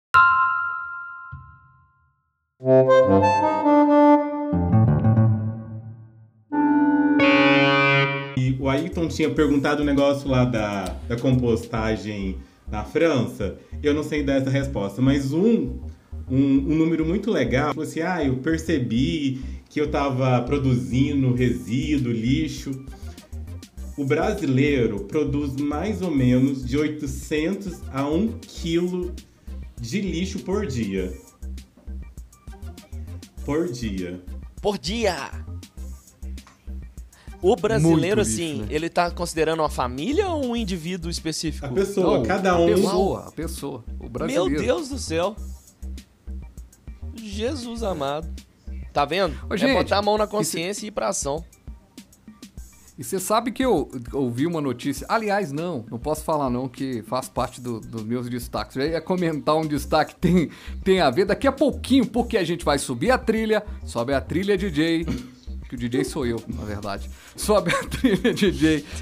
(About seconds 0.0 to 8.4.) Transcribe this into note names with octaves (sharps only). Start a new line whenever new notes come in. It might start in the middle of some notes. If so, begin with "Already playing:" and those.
C6 E6 F6
C3
C5
G2
A5
D#4
D4
D4
F2
A2
D2
A2
A2
E2 C#4 D4
G#4 C#5